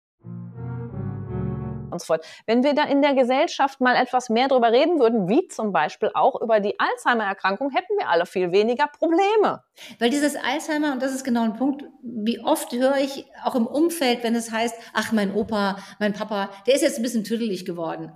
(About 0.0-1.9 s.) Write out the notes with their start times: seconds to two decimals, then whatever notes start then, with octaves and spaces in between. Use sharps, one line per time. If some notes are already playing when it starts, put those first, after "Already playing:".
0.22 A#2 F3
0.55 F2 B2 A#3
0.91 G#1 G2 C#3 F#3 G3
1.25 D2 A#2 C#3 F#3 A3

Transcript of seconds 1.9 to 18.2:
und so fort. Wenn wir da in der Gesellschaft mal etwas mehr drüber reden würden, wie zum Beispiel auch über die Alzheimer-Erkrankung, hätten wir alle viel weniger Probleme. Weil dieses Alzheimer, und das ist genau ein Punkt, wie oft höre ich auch im Umfeld, wenn es heißt, ach, mein Opa, mein Papa, der ist jetzt ein bisschen tüdelig geworden.